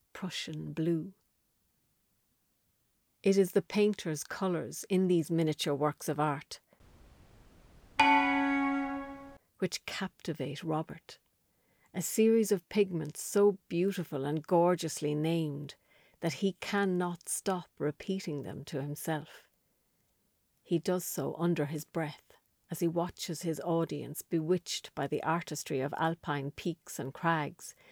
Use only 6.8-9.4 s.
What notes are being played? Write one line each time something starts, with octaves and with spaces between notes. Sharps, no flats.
C#4 C#5 F#5 A5 B5